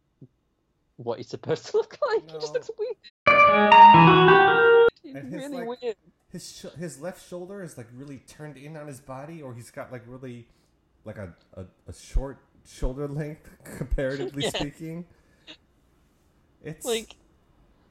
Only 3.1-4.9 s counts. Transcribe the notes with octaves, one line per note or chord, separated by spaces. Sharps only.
D5
G#3
A#5
E3
F#4
G4
A#4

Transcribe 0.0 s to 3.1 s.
what he's supposed to look like. He just looks weird.